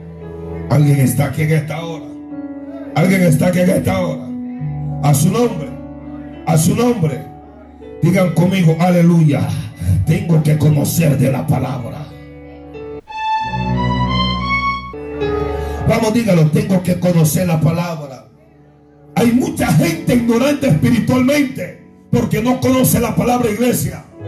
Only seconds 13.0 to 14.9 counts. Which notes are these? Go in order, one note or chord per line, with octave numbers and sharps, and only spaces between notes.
A5
C2 B2 F#3
B5
C6
C#6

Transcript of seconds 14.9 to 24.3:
Vamos, dígalo, tengo que conocer la palabra. Hay mucha gente ignorante espiritualmente porque no conoce la palabra iglesia.